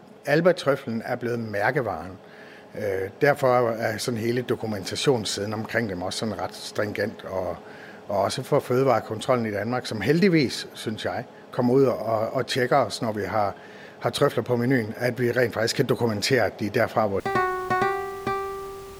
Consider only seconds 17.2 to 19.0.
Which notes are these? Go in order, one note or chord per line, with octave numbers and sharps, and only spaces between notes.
G4
F#4
F#4
G4
G4